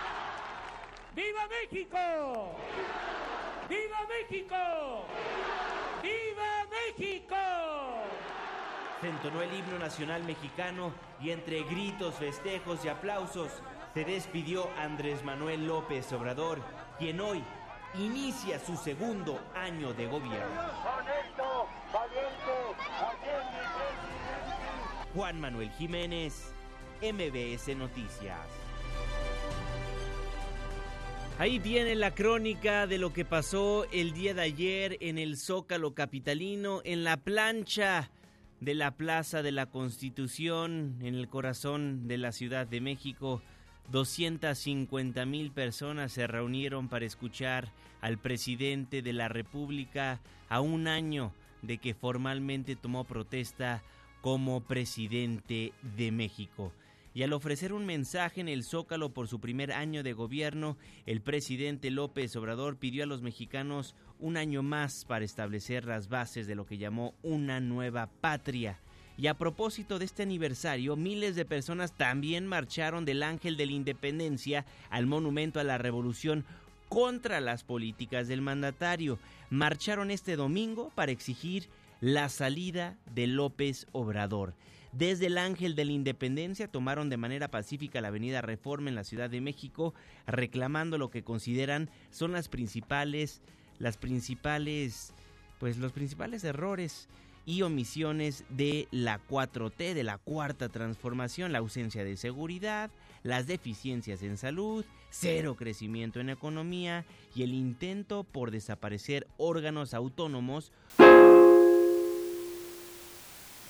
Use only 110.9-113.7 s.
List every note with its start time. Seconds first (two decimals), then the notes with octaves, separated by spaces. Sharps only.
111.00 F4 G#4 C5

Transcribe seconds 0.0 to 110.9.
¡Viva México! ¡Viva México! ¡Viva México! Se entonó el himno nacional mexicano y entre gritos, festejos y aplausos se despidió Andrés Manuel López Obrador, quien hoy inicia su segundo año de gobierno. Juan Manuel Jiménez, MBS Noticias. Ahí viene la crónica de lo que pasó el día de ayer en el Zócalo Capitalino, en la plancha de la Plaza de la Constitución, en el corazón de la Ciudad de México. 250 mil personas se reunieron para escuchar al presidente de la República a un año de que formalmente tomó protesta como presidente de México y al ofrecer un mensaje en el Zócalo por su primer año de gobierno, el presidente López Obrador pidió a los mexicanos un año más para establecer las bases de lo que llamó una nueva patria. Y a propósito de este aniversario, miles de personas también marcharon del Ángel de la Independencia al Monumento a la Revolución contra las políticas del mandatario. Marcharon este domingo para exigir la salida de López Obrador. Desde el Ángel de la Independencia tomaron de manera pacífica la avenida Reforma en la Ciudad de México, reclamando lo que consideran son las principales, las principales, pues los principales errores y omisiones de la 4T, de la cuarta transformación, la ausencia de seguridad, las deficiencias en salud, cero crecimiento en economía y el intento por desaparecer órganos autónomos